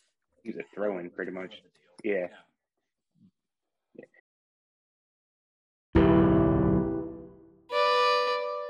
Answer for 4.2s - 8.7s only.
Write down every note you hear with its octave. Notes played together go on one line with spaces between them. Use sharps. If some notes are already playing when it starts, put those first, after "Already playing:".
D1 B1 G#2 E4 G4 B4
B4 D5